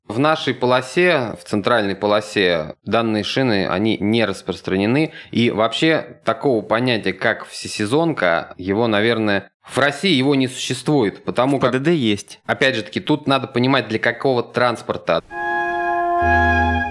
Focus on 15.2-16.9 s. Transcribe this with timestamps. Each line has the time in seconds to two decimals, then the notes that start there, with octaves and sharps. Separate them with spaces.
15.34 F4 G#5
16.21 E2 G#5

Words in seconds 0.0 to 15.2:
В нашей полосе, в центральной полосе, данные шины, они не распространены. И вообще такого понятия, как всесезонка, его, наверное, в России его не существует, потому в ПДД есть. Опять же таки, тут надо понимать, для какого транспорта.